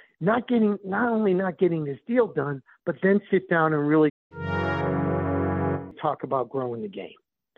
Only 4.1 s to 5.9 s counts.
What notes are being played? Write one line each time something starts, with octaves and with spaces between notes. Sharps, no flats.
F#2 C#3 E3 A#4